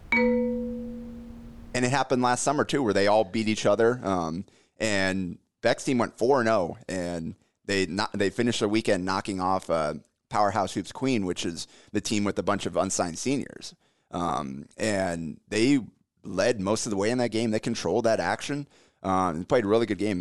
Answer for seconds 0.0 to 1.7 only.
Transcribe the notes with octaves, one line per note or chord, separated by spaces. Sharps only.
A#3 B4